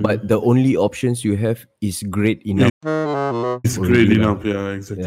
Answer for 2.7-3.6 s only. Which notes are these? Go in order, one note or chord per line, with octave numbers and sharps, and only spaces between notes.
D#3
D3
C#3
A#2
B2